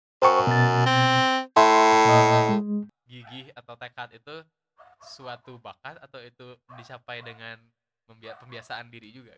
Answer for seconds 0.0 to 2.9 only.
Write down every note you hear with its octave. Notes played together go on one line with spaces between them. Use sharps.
F#2 C5 G5 C#6
B2 A6
C4
A2 E5 C6
A#2 D#5
G#3